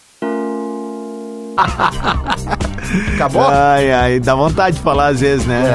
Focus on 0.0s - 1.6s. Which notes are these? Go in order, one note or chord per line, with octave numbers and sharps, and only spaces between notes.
A3 C#4 F4 A#4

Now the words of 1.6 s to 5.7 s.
Acabou? Ai, ai, dá vontade de falar às vezes, né?